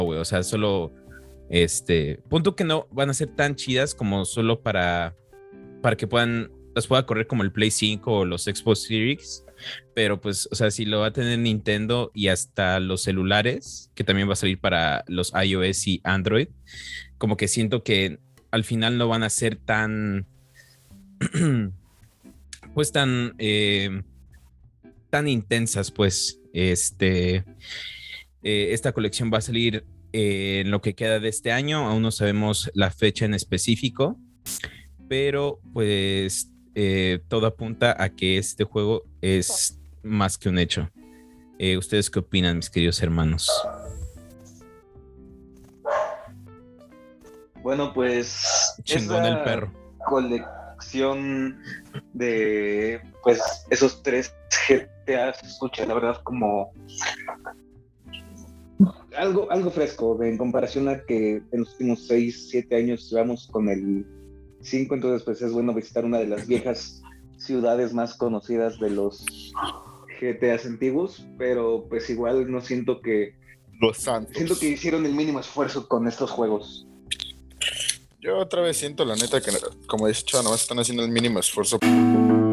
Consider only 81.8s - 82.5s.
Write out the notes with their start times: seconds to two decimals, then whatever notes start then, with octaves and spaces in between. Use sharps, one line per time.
81.82 A2 B3
81.98 A2
82.14 A3
82.29 A2